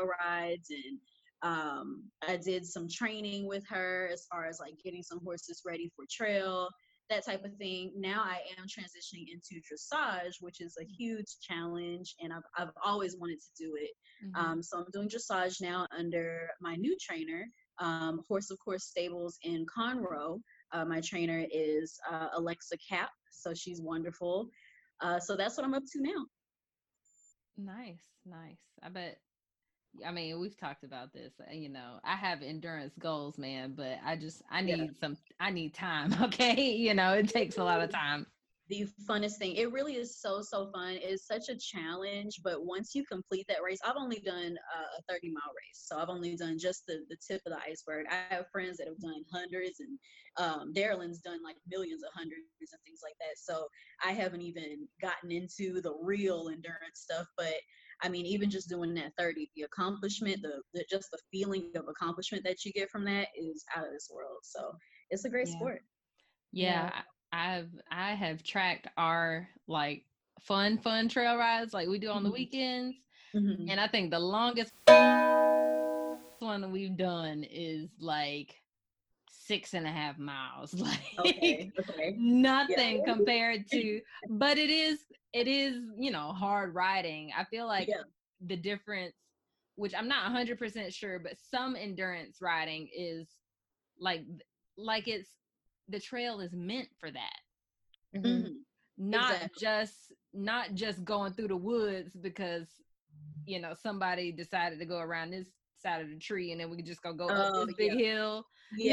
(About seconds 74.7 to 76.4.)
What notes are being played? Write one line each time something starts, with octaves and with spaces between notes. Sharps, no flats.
B3 D#4 D#5 G#5